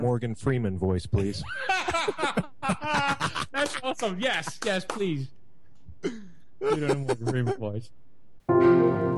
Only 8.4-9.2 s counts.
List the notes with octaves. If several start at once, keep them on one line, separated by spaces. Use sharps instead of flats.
C3 F4
F3
A#3
C3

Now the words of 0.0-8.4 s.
Morgan Freeman voice, please. That's awesome. Yes, yes, please. You don't have Morgan Freeman voice.